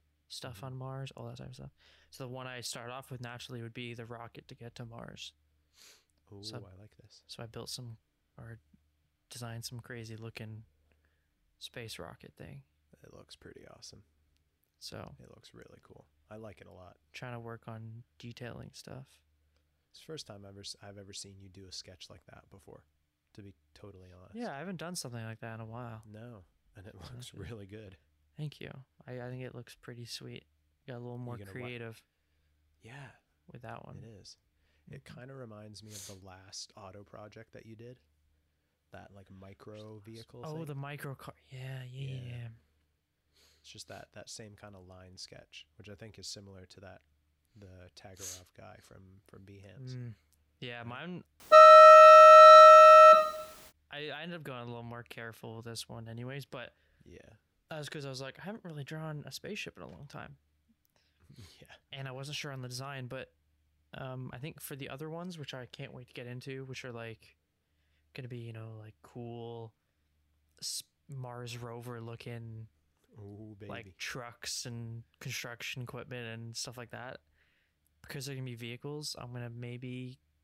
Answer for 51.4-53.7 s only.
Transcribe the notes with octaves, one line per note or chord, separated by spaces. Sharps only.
D#5 E6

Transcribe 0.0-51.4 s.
stuff Mm-hmm. on Mars, all that type of stuff. So the one I start off with naturally would be the rocket to get to Mars. Oh, So- I like this. So I built some or designed some crazy looking space rocket thing. It looks pretty awesome. So It looks really cool. I like it a lot. trying to work on detailing stuff. It's the first time ever I've ever seen you do a sketch like that before. To be totally honest. Yeah, I haven't done something like that in a while. No, and it looks Okay. really good. Thank you. I, I think it looks pretty sweet. Got a little more gonna wa- creative Yeah, with that one. it is. It kind of reminds me of the last auto project that you did. That like micro vehicle. Oh, thing. the micro car. Yeah, yeah, yeah. Yeah. yeah. It's just that that same kind of line sketch, which I think is similar to that the Tagarov guy from from Behance. Mm. Yeah, mine.